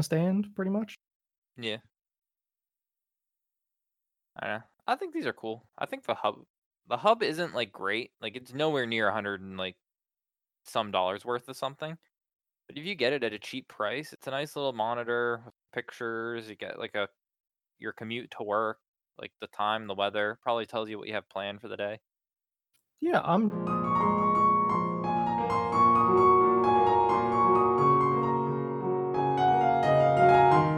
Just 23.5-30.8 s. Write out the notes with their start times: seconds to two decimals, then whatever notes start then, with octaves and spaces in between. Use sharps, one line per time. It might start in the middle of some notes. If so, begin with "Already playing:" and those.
Already playing: A#2 F3 G#3
23.67 A#2 D#6
23.84 C#6
23.95 A#5
24.01 G#3 C6
24.18 C#6
24.35 A#2 C#6
24.69 F3 C6
25.04 A#2 G#5
25.26 A#5
25.38 A#3
25.50 C6
25.72 A#2 C#6
25.95 D#6
26.07 F#3
26.17 C#6
26.41 A#2
26.64 G#5
26.75 A#3
26.87 A#5
27.09 A#2 C6
27.32 C#6
27.43 F#3
27.55 D#6
27.78 C#3 C#6
28.01 C6
28.11 A#3
28.23 A#5
28.47 C#3
28.80 F#3
29.14 C#3 G#5
29.37 F#5
29.48 A#3
29.61 F5
29.83 C#3 D#5
30.00 F5
30.17 F#3 F5
30.29 G#5
30.34 A#5
30.51 D#3 C6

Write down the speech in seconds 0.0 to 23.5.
a stand, pretty much. Yeah. I know. I think these are cool. I think the hub the hub isn't like great. Like it's nowhere near a hundred and like some dollars worth of something. But if you get it at a cheap price, it's a nice little monitor with pictures. You get like a your commute to work, like the time, the weather, probably tells you what you have planned for the day. Yeah, I'm